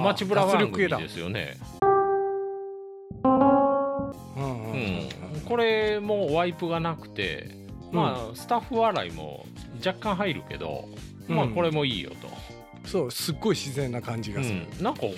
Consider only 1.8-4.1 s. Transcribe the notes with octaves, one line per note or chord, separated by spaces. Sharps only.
G4
C4
C#4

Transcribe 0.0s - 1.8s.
街ブラ番組ですよね。